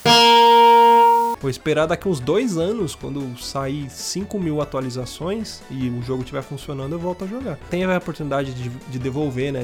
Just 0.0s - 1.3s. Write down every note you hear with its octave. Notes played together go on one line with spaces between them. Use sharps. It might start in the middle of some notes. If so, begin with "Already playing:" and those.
A#3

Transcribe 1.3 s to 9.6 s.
Vou esperar daqui uns dois anos, quando sair 5 mil atualizações e o jogo estiver funcionando, eu volto a jogar. Tem a oportunidade de, de devolver, né?